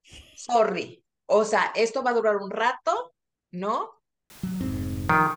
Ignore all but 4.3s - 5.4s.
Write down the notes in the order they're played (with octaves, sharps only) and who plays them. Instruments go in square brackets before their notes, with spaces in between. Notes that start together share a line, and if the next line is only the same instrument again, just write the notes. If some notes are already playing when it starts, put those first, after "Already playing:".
[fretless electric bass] F#3
F1 G#2 C4
[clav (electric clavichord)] D#3 [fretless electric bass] F3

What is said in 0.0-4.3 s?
Sorry. O sea, esto va a durar un rato, ¿no?